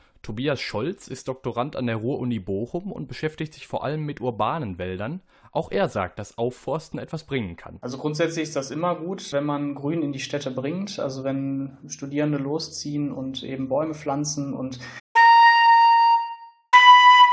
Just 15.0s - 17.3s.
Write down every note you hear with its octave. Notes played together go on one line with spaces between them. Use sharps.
A#5
B5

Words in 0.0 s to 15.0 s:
Tobias Scholz ist Doktorand an der Ruhr-Uni Bochum und beschäftigt sich vor allem mit urbanen Wäldern. Auch er sagt, dass Aufforsten etwas bringen kann. Also grundsätzlich ist das immer gut, wenn man Grün in die Städte bringt. Also wenn Studierende losziehen und eben Bäume pflanzen und